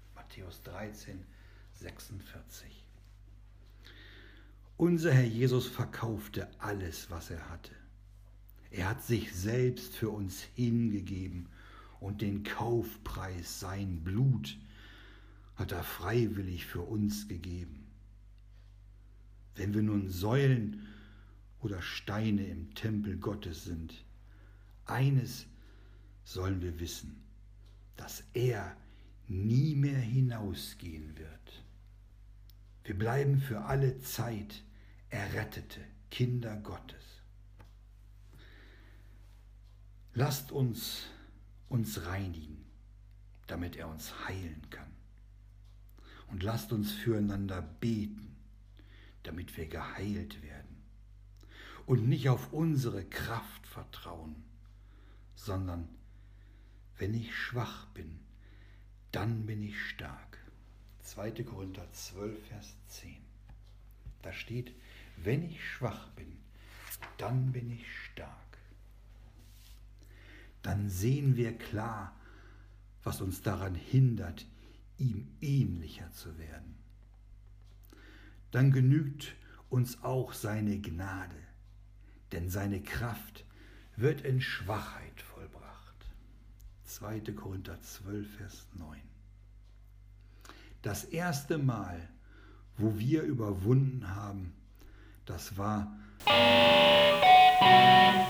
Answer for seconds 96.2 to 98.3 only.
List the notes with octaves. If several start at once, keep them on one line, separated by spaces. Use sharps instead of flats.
G#4 D5
A4 F#5
G3 F#4